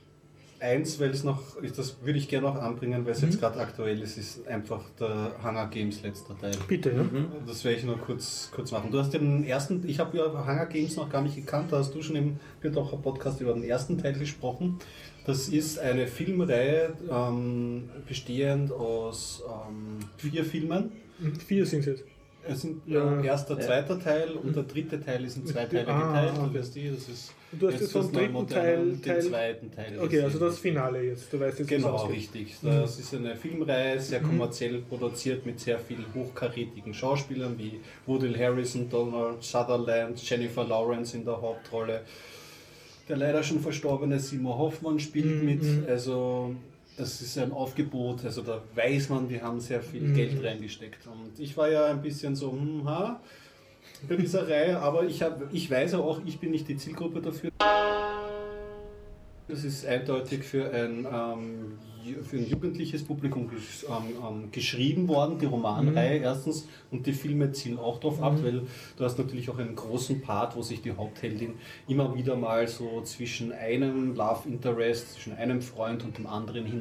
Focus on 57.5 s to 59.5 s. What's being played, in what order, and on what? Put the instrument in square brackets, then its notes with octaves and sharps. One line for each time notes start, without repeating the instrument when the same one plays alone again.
[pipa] G#3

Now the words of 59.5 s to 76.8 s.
Das ist eindeutig für ein, ähm, für ein jugendliches Publikum gesch ähm, ähm, geschrieben worden, die Romanreihe erstens. Und die Filme zielen auch darauf ab, weil du hast natürlich auch einen großen Part, wo sich die Hauptheldin immer wieder mal so zwischen einem Love Interest, zwischen einem Freund und dem anderen hin